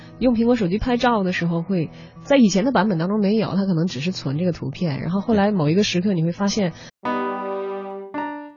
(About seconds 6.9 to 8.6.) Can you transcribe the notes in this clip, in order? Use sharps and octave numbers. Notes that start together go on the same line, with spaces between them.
G3 B3 D#4
D4 A#5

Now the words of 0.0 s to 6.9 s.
用苹果手机拍照的时候，会在以前的版本当中没有，它可能只是存这个图片。然后后来某一个时刻，你会发现